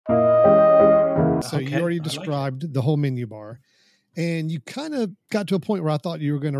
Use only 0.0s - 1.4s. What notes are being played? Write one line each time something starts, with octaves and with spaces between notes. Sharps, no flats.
A#2 A#3 E4 D#5
E3 G#3 C#4 G4
E3 G#3 C#4 G4
E2 C#3 E3 A#3 E4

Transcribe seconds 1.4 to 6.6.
So okay. you already described like the whole menu bar, and you kind of got to a point where I thought you were going to